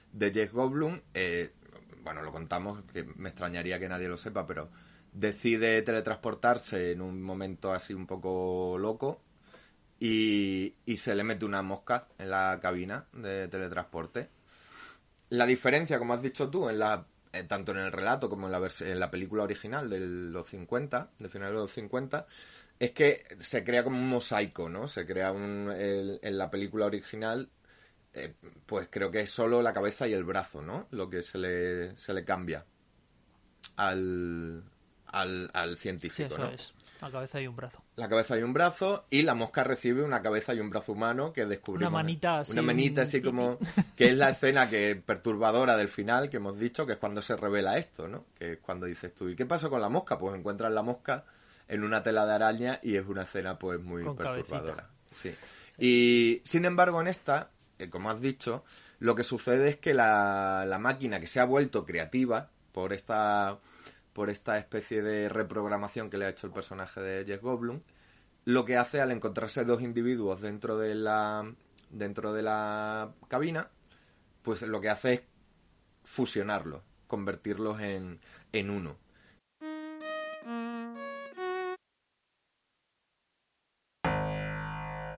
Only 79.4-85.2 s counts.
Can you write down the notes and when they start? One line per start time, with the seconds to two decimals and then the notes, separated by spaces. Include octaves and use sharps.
79.62 D#4
80.02 D#5
80.45 A#3
80.97 C#5
81.35 F#4
84.05 G#1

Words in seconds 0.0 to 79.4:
de Jeff Goldblum, eh, bueno, lo contamos, que me extrañaría que nadie lo sepa, pero decide teletransportarse en un momento así un poco loco y, y se le mete una mosca en la cabina de teletransporte. La diferencia, como has dicho tú, en la, eh, tanto en el relato como en la, en la película original de los 50, de finales de los 50, es que se crea como un mosaico, ¿no? Se crea un, el- en la película original, eh, pues creo que es solo la cabeza y el brazo, ¿no? Lo que se le, se le cambia al, al, al Sí, científico, eso ¿no? es. La cabeza y un brazo. La cabeza y un brazo y la mosca recibe una cabeza y un brazo humano que descubrimos. Una manita así, Una manita así como... Que es la escena que perturbadora del final que hemos dicho, que es cuando se revela esto, ¿no? Que es cuando dices tú, ¿y qué pasó con la mosca? Pues encuentras la mosca en una tela de araña y es una escena pues muy Con perturbadora. Sí. Y sin embargo en esta, eh, como has dicho, lo que sucede es que la, la máquina que se ha vuelto creativa por esta por esta especie de reprogramación que le ha hecho el personaje de Jeff Goldblum, lo que hace al encontrarse dos individuos dentro de la dentro de la cabina, pues lo que hace es fusionarlos, convertirlos en, en uno.